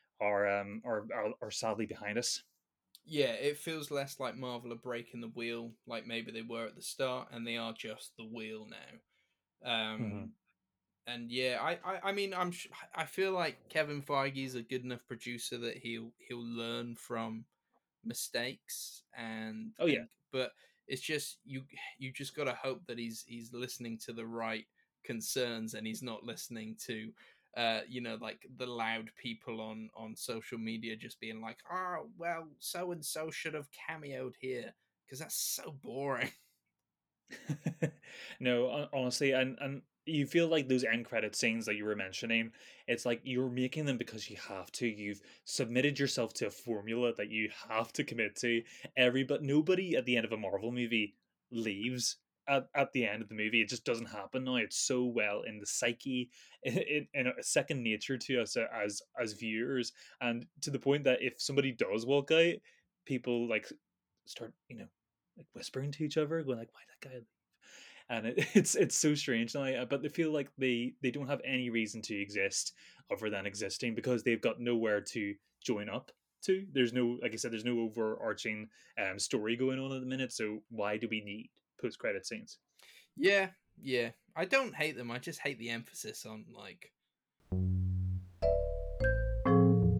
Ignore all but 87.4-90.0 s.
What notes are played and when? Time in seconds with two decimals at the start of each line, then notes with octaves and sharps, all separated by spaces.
87.52 F#2
88.42 D1 B4 D5 E5
89.00 A1 C5 G6
89.46 A2 F3 C4 G#4
89.83 E2